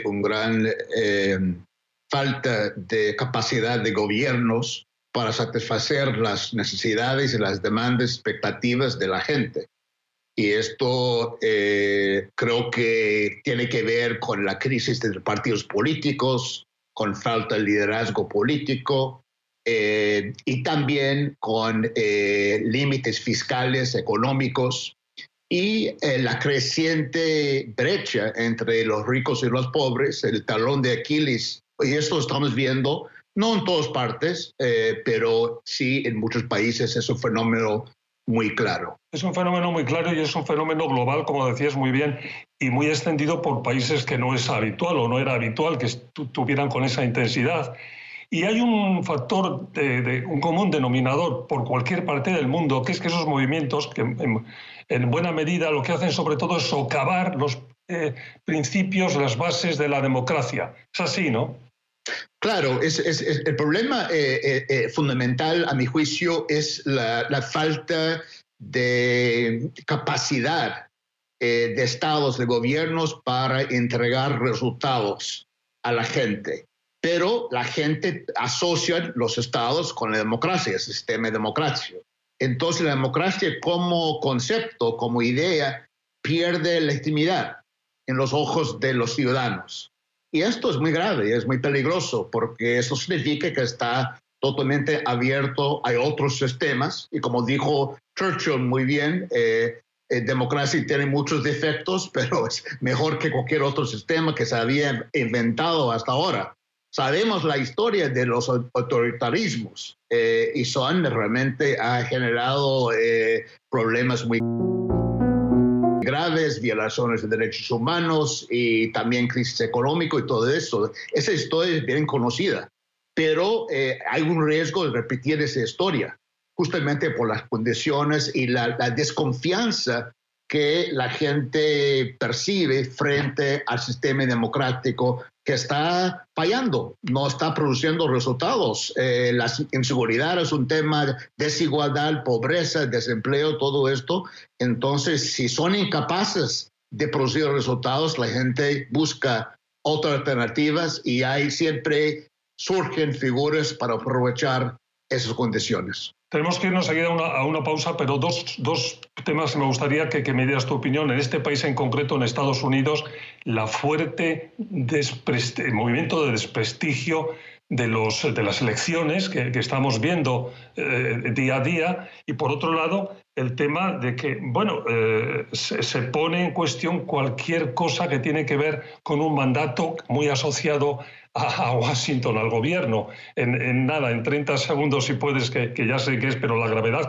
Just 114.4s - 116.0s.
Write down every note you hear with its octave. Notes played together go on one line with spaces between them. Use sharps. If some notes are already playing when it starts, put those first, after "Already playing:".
Already playing: A#2
F#3
A#1
B3
B2
F4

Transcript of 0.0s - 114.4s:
un gran falta de capacidad de gobiernos para satisfacer las necesidades y las demandas, expectativas de la gente. Y esto eh, creo que tiene que ver con la crisis de los partidos políticos, con falta de liderazgo político eh, y también con eh, límites fiscales, económicos y la creciente brecha entre los ricos y los pobres, el talón de Aquiles y esto estamos viendo, no en todas partes, eh, pero sí en muchos países es un fenómeno muy claro. Es un fenómeno muy claro y es un fenómeno global, como decías muy bien, y muy extendido por países que no es habitual o no era habitual que tuvieran con esa intensidad. Y hay un factor, de, un común denominador por cualquier parte del mundo, que es que esos movimientos, que en, buena medida lo que hacen sobre todo es socavar los eh, principios, las bases de la democracia. Es así, ¿no? Claro, es, el problema eh, eh, eh, fundamental, a mi juicio, es la, falta de capacidad de estados, de gobiernos para entregar resultados a la gente. Pero la gente asocia los estados con la democracia, el sistema de democracia. Entonces la democracia como concepto, como idea, pierde legitimidad en los ojos de los ciudadanos. Y esto es muy grave, es muy peligroso, porque eso significa que está totalmente abierto a otros sistemas. Y como dijo Churchill muy bien, eh, eh, democracia tiene muchos defectos, pero es mejor que cualquier otro sistema que se había inventado hasta ahora. Sabemos la historia de los autoritarismos eh, y son realmente ha generado eh, problemas muy